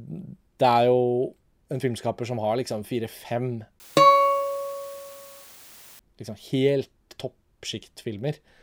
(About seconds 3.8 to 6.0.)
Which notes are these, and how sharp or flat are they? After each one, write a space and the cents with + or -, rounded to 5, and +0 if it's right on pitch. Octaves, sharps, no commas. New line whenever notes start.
C#5 +10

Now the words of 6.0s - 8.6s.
liksom helt toppsjiktfilmer.